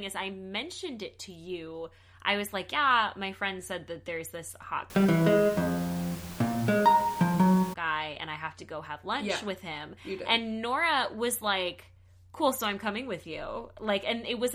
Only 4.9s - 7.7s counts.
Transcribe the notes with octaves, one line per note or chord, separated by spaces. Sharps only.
G3
E3
G#3
F2
A#2
G#3
A#5
F3
F#3